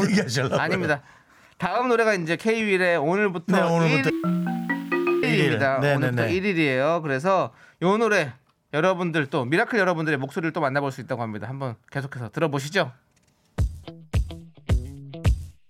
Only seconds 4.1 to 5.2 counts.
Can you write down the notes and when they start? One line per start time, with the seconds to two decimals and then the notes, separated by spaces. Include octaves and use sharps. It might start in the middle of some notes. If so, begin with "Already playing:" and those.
Already playing: E4
4.24 F3
4.47 A#3
4.70 C#4
4.92 C#4 F4
5.07 F4